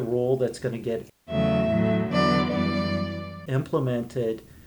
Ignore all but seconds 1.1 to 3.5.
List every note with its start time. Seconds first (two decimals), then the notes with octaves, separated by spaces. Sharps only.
1.29 E2 C#3 F#3 A3 E5
1.70 A2 F#3 A3
2.11 E2 D3 F#3 B3 D5
2.52 F#2 E3 G3 D5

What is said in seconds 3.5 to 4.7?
implemented